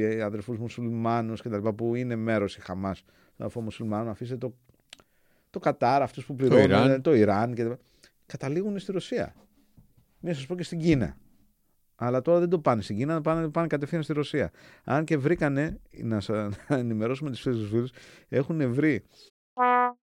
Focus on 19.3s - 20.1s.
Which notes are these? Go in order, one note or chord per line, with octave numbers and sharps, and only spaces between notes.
B3